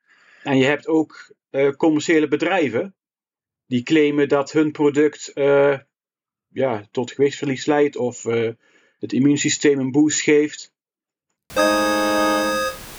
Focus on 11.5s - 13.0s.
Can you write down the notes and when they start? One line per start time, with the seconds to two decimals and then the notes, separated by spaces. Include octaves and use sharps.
11.57 G#3 A3 D#4 C5 D#6 G#6